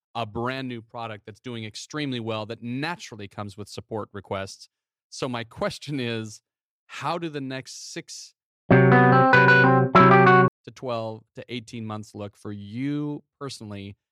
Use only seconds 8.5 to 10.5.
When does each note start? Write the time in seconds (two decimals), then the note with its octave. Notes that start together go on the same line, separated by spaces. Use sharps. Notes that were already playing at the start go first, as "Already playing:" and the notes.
8.71 C3 F#3
8.92 B3
9.12 C4
9.33 C3 F#3 B4
9.48 B4
9.64 C4
9.95 C3 F#3 E4
10.11 G4
10.26 F#4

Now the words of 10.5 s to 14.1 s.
to 12 to 18 months look for you personally